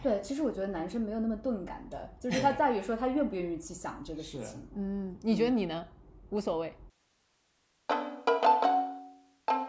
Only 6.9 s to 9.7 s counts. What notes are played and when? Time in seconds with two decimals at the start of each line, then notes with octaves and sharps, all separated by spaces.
7.89 B3 C#4 D4
8.27 A#4 E5 B5
8.43 B3 F5 A5
8.62 C#4 F#4 F#5
9.48 C4 A5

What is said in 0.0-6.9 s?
对，其实我觉得男生没有那么钝感的，就是他在于说他愿不愿意去想这个事情。嗯，你觉得你呢？无所谓，